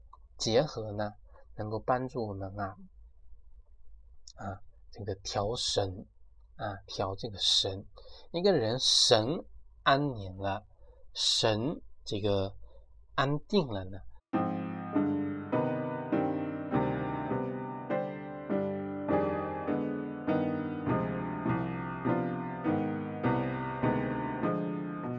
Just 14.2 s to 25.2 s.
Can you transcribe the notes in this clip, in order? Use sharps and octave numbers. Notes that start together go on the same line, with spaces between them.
G#2 F3 C4
G2 D3 G#3
C3 D#3 B3 D#4 B4
G2 D#3 G3 C4
D2 C3 D#3 G3 C4
C3 G3 B3
D3 G3 D4 G4 C5
G2 D3 G3 D4
F2 D#3 G3 D4 G#4
D3 G#3 B3
G2 D#3 B3 D#4
D2 C3 F3 G#3
C2 C3 F3
C3 F3 B3 D4 F4
G#2 D#3 B3
C2 C3 G3 B3
D2 C3 D#3 G#3 B3
D3 F3 G#3
B2